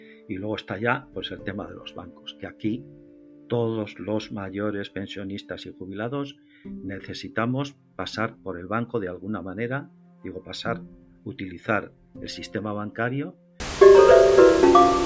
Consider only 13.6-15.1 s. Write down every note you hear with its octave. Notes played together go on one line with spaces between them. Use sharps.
F#4 G4 D5 D#5
A4 C5 C#5 A#5
B4 C5 D5 E5
E4 F#4 A#4 B4 D5
C#4 F4 A5
F5 D6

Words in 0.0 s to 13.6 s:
Y luego está ya pues el tema de los bancos, que aquí todos los mayores pensionistas y jubilados necesitamos pasar por el banco de alguna manera, digo pasar, utilizar el sistema bancario